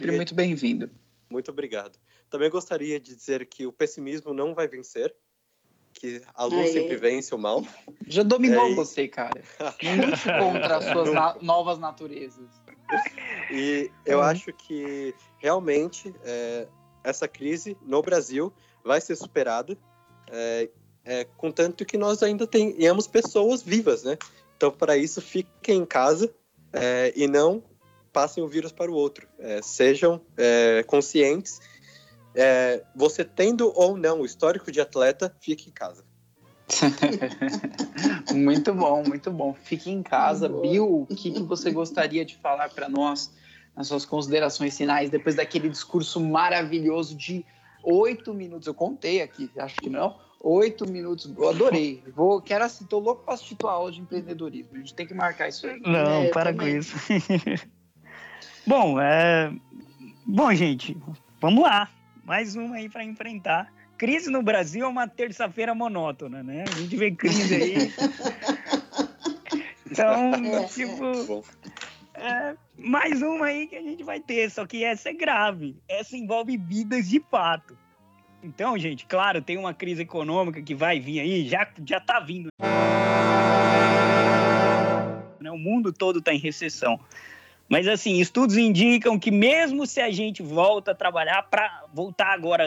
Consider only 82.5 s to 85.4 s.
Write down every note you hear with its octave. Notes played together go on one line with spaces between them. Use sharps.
A2 E3 F#3 G3